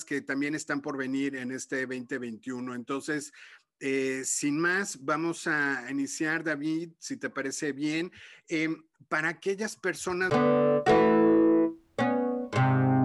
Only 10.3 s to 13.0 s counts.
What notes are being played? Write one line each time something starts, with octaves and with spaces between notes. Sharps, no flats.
D3 B3
E3 A3 F#4
B3 C#4
G#2 C3